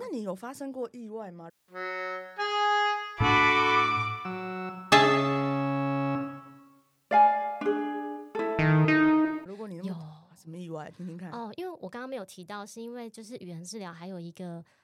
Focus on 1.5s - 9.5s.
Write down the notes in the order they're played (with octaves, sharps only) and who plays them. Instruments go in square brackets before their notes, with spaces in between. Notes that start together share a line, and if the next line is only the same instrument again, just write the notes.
[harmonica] F#3
G#4 G#5
[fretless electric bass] A2 C#4 D4 [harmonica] F#4 [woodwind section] A4 B5 [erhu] D6
[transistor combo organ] F#3 E6
[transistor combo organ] C#3 C#4 E6 [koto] G#4 E5 A5
[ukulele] D5 F5 G#5
D4 G#4
E4 A4
[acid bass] D#3
D#4